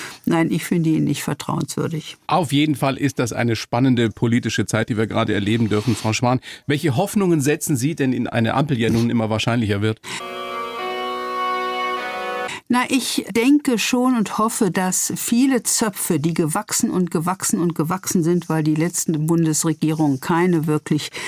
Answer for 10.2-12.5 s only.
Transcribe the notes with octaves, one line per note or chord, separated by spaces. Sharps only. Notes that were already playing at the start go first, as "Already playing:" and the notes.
Already playing: B2 F#3 A#3
F#3 B3 D#4 F#4
G#2 F#3 B3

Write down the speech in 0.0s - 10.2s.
Nein, ich finde ihn nicht vertrauenswürdig. Auf jeden Fall ist das eine spannende politische Zeit, die wir gerade erleben dürfen, Frau Schwan. Welche Hoffnungen setzen Sie denn in eine Ampel, die ja nun immer wahrscheinlicher wird?